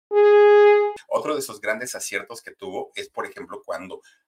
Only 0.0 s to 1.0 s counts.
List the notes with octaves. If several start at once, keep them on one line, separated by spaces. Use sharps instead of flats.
G#4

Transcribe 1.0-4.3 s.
Otro de esos grandes aciertos que tuvo es, por ejemplo, cuando